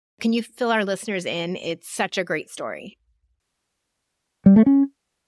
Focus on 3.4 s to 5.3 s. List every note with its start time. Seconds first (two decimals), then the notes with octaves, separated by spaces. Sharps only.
4.46 G3
4.56 A3
4.66 C#4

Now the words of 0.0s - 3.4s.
Can you fill our listeners in? It's such a great story.